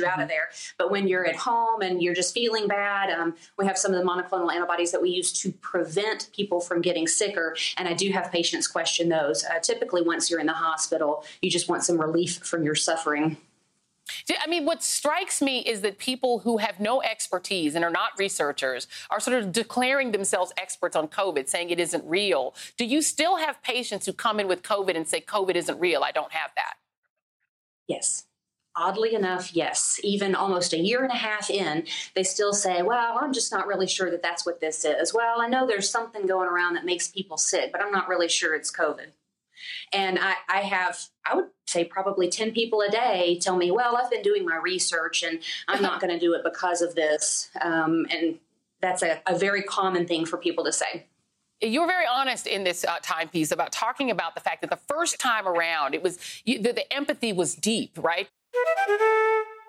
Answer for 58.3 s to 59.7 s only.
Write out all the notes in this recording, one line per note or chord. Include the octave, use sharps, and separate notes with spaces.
B4
E5
G5
G#4
A4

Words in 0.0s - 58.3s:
you mm-hmm. out of mm-hmm. there. But when you're at home and you're just feeling bad, um, we have some of the monoclonal antibodies that we use to prevent people from getting sicker. And I do have patients question those. Uh, typically, once you're in the hospital, you just want some relief from your suffering. I mean, what strikes me is that people who have no expertise and are not researchers are sort of declaring themselves experts on COVID, saying it isn't real. Do you still have patients who come in with COVID and say COVID isn't real? I don't have that. Yes. Oddly enough, yes. Even almost a year and a half in, they still say, Well, I'm just not really sure that that's what this is. Well, I know there's something going around that makes people sick, but I'm not really sure it's COVID. And I, I have, I would say probably 10 people a day tell me, well, I've been doing my research and I'm not going to do it because of this. Um, and that's a, a very common thing for people to say you were very honest in this uh, timepiece about talking about the fact that the first time around, it was you, the, the, empathy was deep, right?